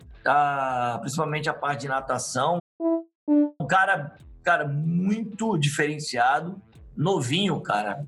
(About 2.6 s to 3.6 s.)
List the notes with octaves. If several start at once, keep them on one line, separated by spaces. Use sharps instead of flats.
E4
D4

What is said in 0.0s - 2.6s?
Tá? Principalmente a parte de natação.